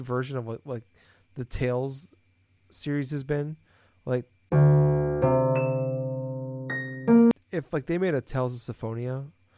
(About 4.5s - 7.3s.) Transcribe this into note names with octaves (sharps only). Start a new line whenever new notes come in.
D2
C3
E7
A#6
A#3